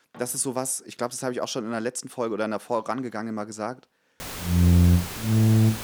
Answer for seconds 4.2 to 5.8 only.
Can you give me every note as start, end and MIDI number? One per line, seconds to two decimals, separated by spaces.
4.41 4.95 41
5.20 5.68 45